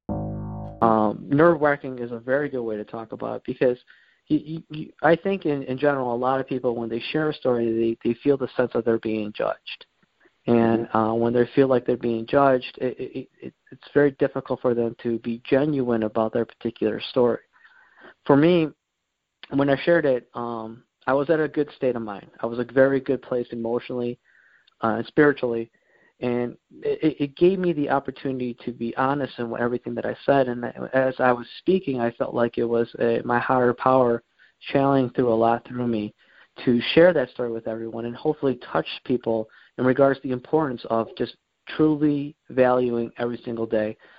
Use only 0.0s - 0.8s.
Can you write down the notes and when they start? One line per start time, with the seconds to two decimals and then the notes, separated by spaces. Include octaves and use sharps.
0.09 G#1